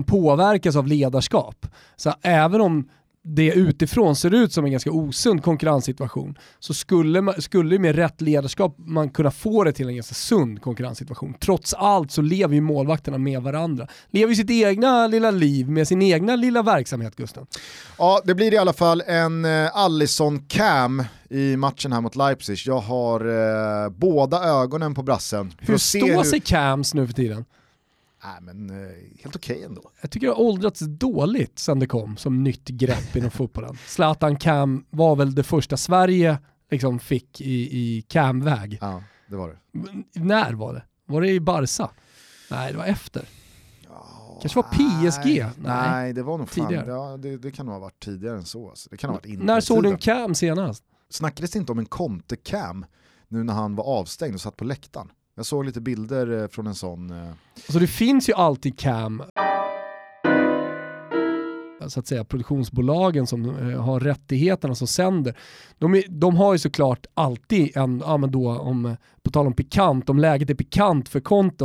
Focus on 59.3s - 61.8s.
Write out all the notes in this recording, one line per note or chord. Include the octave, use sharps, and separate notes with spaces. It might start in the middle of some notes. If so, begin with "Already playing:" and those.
D5 D#5 G5 B5 D6
D#3 C4 D#4 F4 B4 D5
E4 A#4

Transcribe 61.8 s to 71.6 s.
så att säga, produktionsbolagen som eh, har rättigheterna som sänder. De, är, de har ju såklart alltid en, ja men då om, på tal om pikant, om läget är pikant för Konto